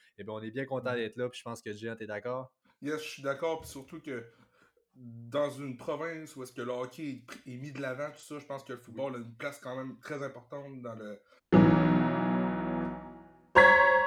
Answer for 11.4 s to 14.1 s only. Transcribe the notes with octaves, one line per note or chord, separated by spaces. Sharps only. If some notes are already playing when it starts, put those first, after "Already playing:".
B1 E3 F#3
C5 C#5 A#5 C#6 G#6 B6